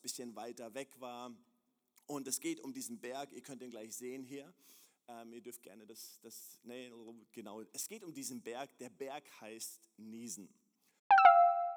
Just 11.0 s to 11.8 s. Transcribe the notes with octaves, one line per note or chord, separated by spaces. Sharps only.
G5
E6
F5